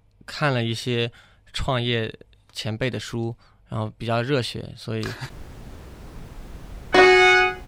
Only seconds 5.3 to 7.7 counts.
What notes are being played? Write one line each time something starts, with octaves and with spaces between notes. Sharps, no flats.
F#4 G#4 F#5